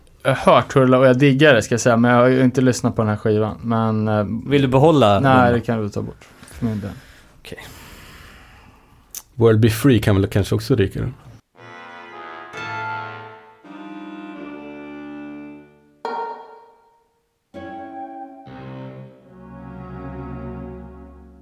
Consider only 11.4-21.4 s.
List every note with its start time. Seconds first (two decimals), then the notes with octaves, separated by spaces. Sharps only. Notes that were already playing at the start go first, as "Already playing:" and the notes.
11.55 F2 A#2 F4 B4
12.11 E2 G#4
12.53 A2 E3 A4 E5 F5 A5
12.88 E2
13.64 F3 G3 D4 D#4
14.35 D2 D4
16.05 A#4
17.54 C#4 E4 C#5 G5
18.47 C2
19.25 C#2 C3 F#3 A#3 C#4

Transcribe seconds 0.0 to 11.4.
eh, hört Hurla och jag diggar det ska jag säga, men jag har ju inte lyssnat på den här skivan. Men eh, Vill du behålla nej, dem? det kan du ta bort. För min del. World Be Free kan väl kanske också ryka då?